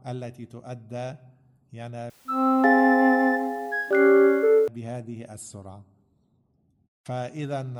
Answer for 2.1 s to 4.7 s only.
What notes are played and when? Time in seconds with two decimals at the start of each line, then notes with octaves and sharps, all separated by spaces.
2.28 C4 E6
2.64 G#4 F5 G#5 A6
3.72 G#6
3.91 C#4 G4 D5 F#6 C7
4.43 A4